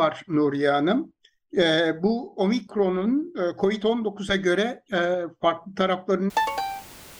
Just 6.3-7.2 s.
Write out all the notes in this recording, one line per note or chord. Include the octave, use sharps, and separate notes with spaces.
A5
C#5
G5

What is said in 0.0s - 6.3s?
var Nuriye Hanım. Ee, bu omikronun e, COVID-19'a göre e, farklı tarafları